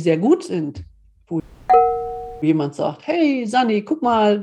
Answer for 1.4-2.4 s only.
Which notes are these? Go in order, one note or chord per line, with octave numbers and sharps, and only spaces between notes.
A#4 F#5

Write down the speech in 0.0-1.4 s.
sehr gut sind, wo